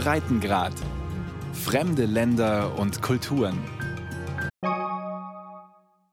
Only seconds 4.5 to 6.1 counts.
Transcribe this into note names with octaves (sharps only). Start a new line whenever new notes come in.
F#3 D#5 G#5 C#6 D#6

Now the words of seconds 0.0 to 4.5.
Breitengrad. Fremde Länder und Kulturen.